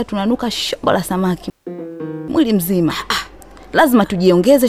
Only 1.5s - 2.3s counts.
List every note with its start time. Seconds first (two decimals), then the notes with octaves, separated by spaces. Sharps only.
1.67 F3
1.78 E3
2.00 D#3